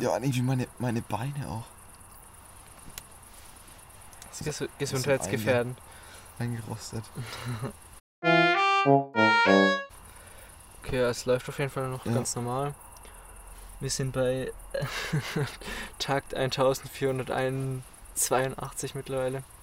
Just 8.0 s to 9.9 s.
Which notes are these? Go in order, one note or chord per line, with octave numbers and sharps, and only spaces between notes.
E3 F4
G4
C#3
A2 A#4
G2 C#5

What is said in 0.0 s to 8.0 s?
Ja, und irgendwie meine, meine Beine auch. Ist ges gesundheitsgefährdend. Eingerostet.